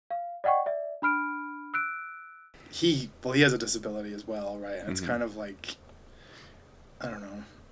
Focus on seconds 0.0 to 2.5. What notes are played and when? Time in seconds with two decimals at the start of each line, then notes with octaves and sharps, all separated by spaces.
0.11 F5
0.44 D5 D#5 F#5 G5 C#6
0.66 D5 E5
1.02 D4 B5 F6 D7
1.74 E6 F#6 D7